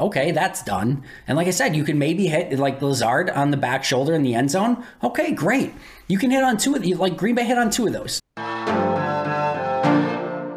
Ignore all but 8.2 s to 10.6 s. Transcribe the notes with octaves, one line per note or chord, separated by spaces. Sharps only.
A2
G2 C3 F3 A3
D3
D3
C3
A#2 D3 F3 A#3 D4
C3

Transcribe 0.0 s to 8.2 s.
okay, that's done. And like I said, you can maybe hit like Lazard on the back shoulder in the end zone. Okay, great. You can hit on two of like Green Bay hit on two of those.